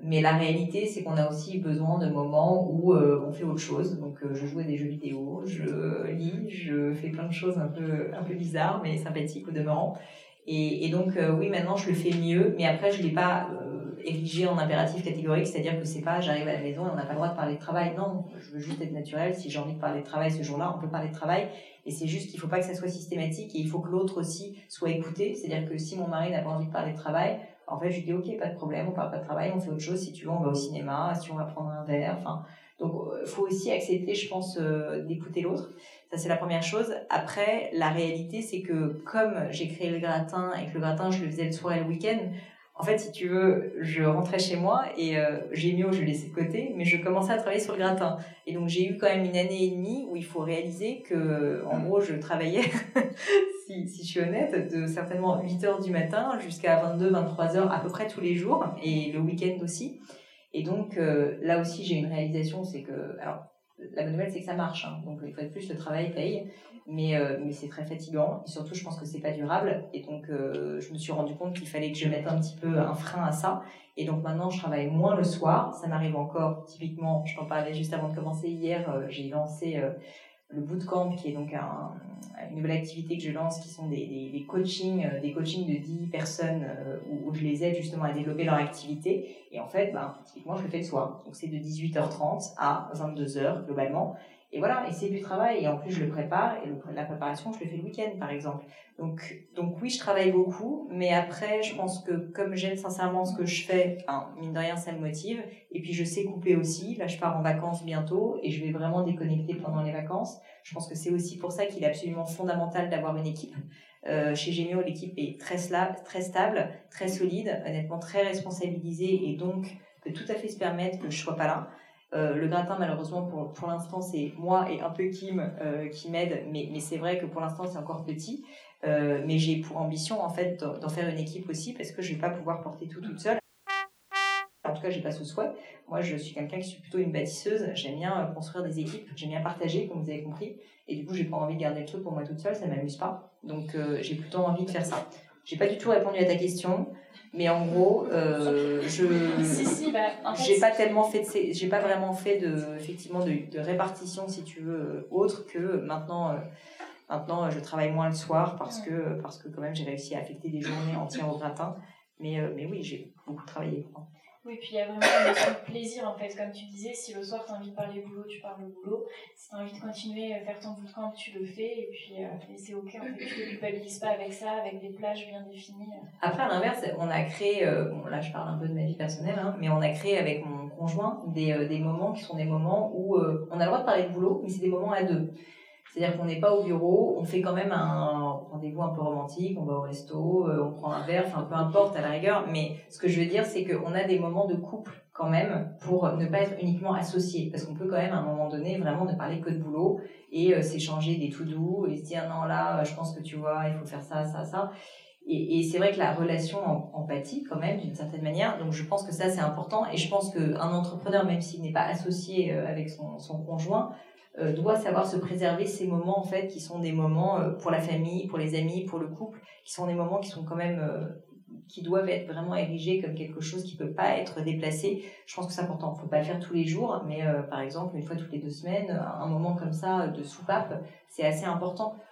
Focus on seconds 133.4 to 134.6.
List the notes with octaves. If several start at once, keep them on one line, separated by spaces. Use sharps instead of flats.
G4
G4